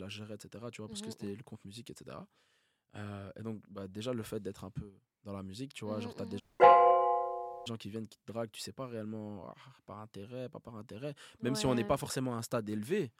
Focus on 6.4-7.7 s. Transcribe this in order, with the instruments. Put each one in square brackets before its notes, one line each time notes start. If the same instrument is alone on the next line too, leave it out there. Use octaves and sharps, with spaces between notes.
[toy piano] F#4 B4 C5 F5 G#5 C6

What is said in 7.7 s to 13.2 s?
gens qui viennent, qui te draguent, tu sais pas réellement ah, par intérêt, pas par intérêt, même si on n'est pas forcément à un stade élevé.